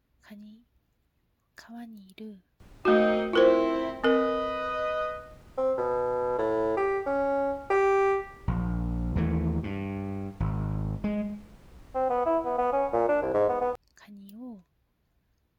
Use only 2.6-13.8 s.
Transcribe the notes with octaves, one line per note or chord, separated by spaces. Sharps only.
A3 A#3 C4 D#4 F#4
C4 E4 F4 A#4 C5
C4 A#4 B4 D#5
C4
B2
A2
G4
C#4
G4
A#1
D#2 E3 A3
G2
G#1
G#3
C4
B3
E4
B3
B3
C#4
A#2
D4
C2
G#2
B3
B3